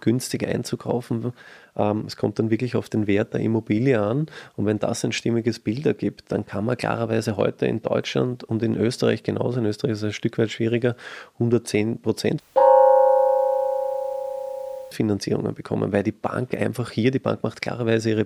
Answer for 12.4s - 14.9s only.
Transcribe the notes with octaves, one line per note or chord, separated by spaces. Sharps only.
C5 C#5 G#5 A#5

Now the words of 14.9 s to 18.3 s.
Finanzierungen bekommen, weil die Bank einfach hier, die Bank macht klarerweise ihre